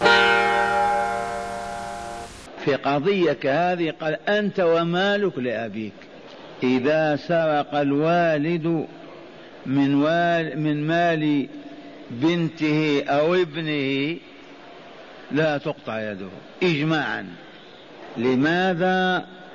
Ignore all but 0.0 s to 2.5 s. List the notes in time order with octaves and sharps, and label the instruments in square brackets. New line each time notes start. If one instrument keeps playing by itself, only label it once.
[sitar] A#2 G3 A#4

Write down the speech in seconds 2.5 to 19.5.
في قضية كهذه قال أنت ومالك لأبيك. إذا سرق الوالد من, وال من مال بنته أو ابنه لا تقطع يده. إجماعا. لماذا؟